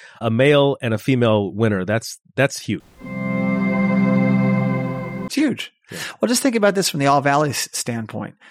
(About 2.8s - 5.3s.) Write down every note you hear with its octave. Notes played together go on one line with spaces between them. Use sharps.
C3 F3 G3 C5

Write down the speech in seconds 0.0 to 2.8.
a male and a female winner. That's that's huge.